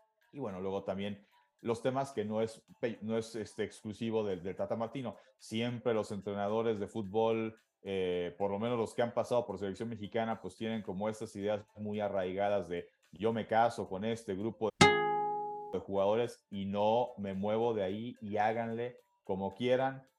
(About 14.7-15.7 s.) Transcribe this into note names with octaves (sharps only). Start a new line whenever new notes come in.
G#4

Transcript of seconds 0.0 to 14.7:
Y bueno, luego también los temas que no es, no es este, exclusivo del, Tata Martino. Siempre los entrenadores de fútbol, eh, por lo menos los que han pasado por selección mexicana, pues tienen como estas ideas muy arraigadas de yo me caso con este grupo